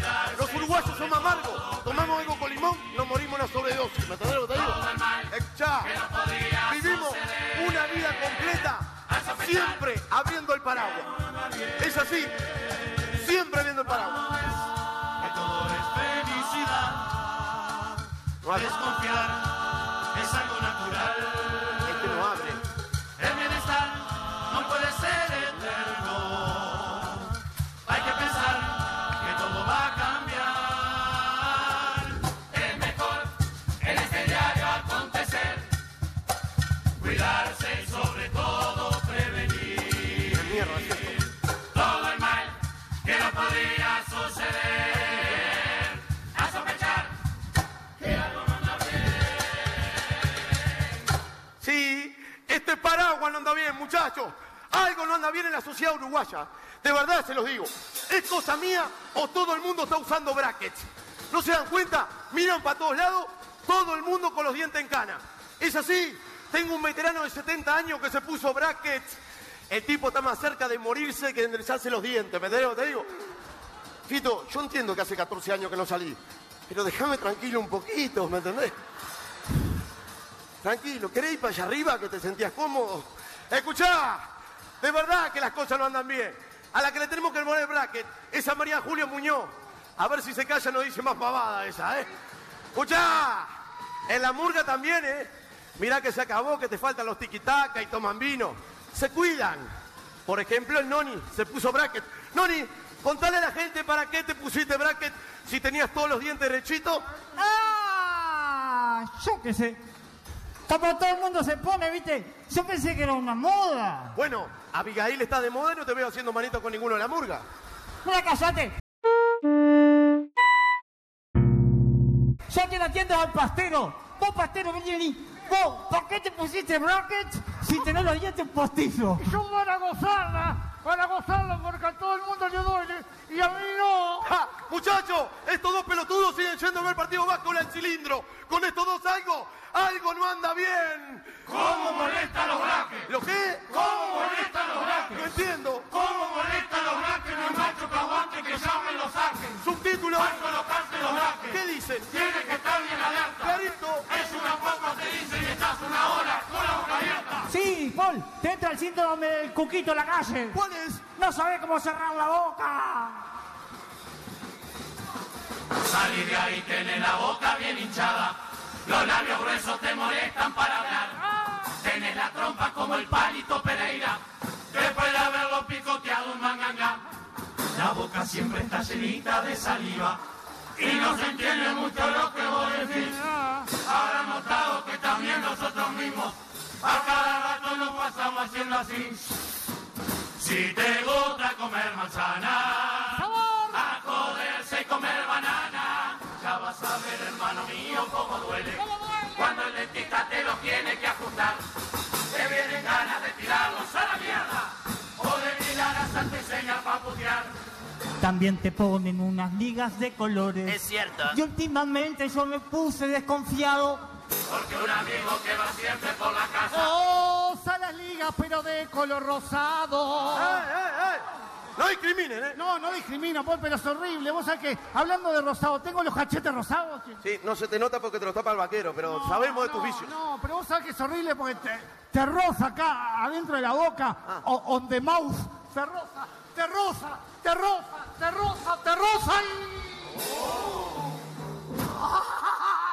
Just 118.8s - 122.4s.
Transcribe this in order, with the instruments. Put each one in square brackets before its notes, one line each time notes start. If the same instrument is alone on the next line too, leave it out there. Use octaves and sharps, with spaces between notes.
[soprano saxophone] A#4
D4
B5
[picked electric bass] C2 A#2